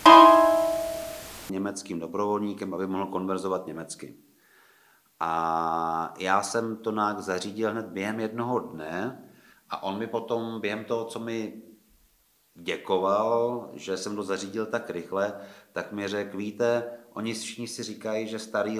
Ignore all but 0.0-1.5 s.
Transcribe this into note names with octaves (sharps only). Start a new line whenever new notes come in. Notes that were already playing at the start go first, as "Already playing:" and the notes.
D#4 E4 G#5 C6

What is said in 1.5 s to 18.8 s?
německým dobrovolníkem, aby mohl konverzovat německy. A já jsem to nějak zařídil hned během jednoho dne a on mi potom během toho, co mi děkoval, že jsem to zařídil tak rychle, tak mi řekl, víte, oni všichni si říkají, že starí